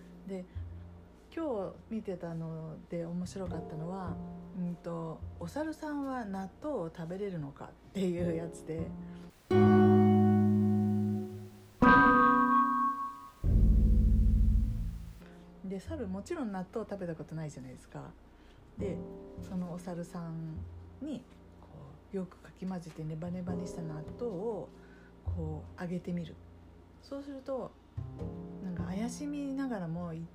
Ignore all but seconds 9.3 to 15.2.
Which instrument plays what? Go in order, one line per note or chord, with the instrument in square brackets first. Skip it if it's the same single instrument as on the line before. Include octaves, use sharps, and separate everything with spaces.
[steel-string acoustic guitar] G#2 F#4
[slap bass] B3 C#4 [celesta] B5 D#6 G6 [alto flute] C#6
[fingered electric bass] E1 A1